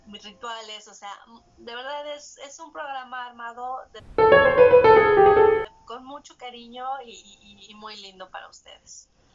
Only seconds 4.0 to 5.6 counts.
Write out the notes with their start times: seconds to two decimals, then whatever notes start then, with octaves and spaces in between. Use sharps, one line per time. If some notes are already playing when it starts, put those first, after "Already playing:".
4.18 A4
4.32 C#5
4.45 C5
4.58 B4
4.71 B4
4.84 A4
4.96 G#4
5.17 G4
5.26 G#4
5.37 A4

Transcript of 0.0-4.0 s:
rituales, o sea, de verdad es, es un programa armado